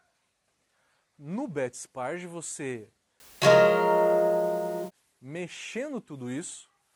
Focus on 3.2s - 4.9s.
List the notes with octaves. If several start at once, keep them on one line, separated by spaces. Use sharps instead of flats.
F3 F#3 G#3 A#4